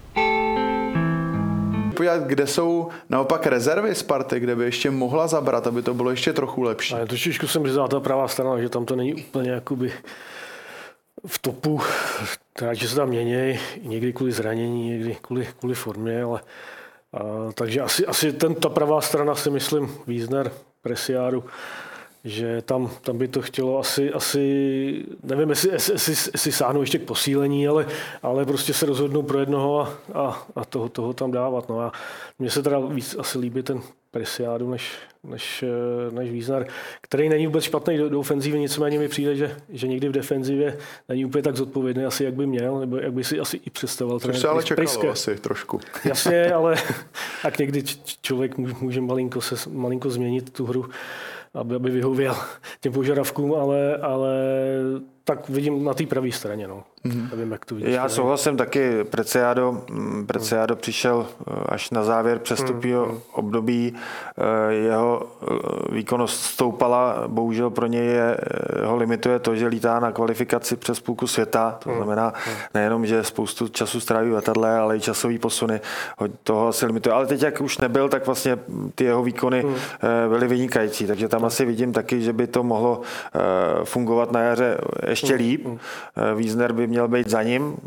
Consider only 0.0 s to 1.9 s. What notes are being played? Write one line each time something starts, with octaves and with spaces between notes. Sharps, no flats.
A3 G4 A4
C4
E3
G#2
A3